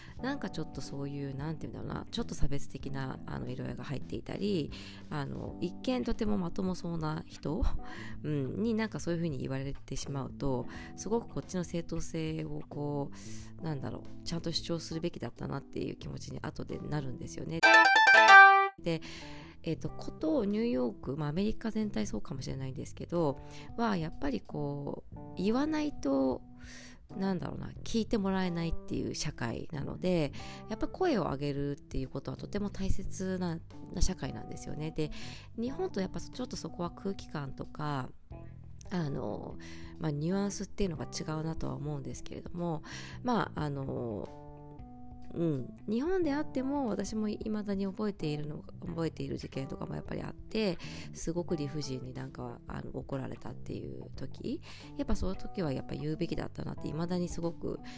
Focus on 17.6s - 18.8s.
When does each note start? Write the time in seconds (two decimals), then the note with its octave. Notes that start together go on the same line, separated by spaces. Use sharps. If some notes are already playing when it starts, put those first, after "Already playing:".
17.63 A3 E4 A4 G5
17.74 A5
17.85 G5
17.96 A5
18.07 G5
18.14 A3 E4 A4 A5
18.28 G4 G5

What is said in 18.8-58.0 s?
でえっ、ー、と、ことニューヨーク、まあアメリカ全体そうかもしれないんですけど、はやっぱりこう、言わないと、なんだろうな、聞いてもらえないっていう社会なので、やっぱ声を上げるっていうことはとても大切な社会なんですよね。で、日本とやっぱちょっとそこは空気感とか、あの、まあ、ニュアンスっていうのが違うなとは思うんですけれども、まあ、あの、うん、日本であっても私も未だに覚えているの覚えている事件とかもやっぱりあってすごく理不尽になんかあの怒られたっていう時。やっぱその時はやっぱ言うべきだったなって未だにすごく